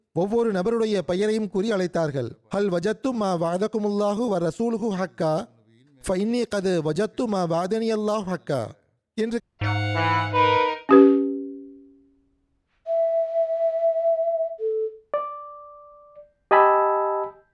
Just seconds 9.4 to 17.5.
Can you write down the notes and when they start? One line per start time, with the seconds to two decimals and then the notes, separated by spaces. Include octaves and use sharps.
9.61 G#2 F5 F#5
9.95 E3
10.34 D#4 A#4 B4
10.89 C#4 G4 B4
12.87 E5
14.59 A4
15.14 D5
16.51 G4 D#5 G#5 A5 B5 E6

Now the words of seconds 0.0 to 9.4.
ஒவ்வொரு நபருடைய பெயரையும் கூறி அழைத்தார்கள். ஹல் வஜத்தும் மா வாதகுமுல்லாஹு வ ரசூலுஹு ஹக்கா? ஃபைன்னி கது வஜத்து மா வாதனி அல்லாஹ் ஹக்கா? என்று